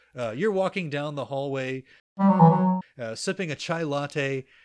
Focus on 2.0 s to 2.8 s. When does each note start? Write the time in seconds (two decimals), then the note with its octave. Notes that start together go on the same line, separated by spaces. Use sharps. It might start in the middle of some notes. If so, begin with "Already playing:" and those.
2.19 G3
2.29 F#3
2.40 E3
2.50 F#3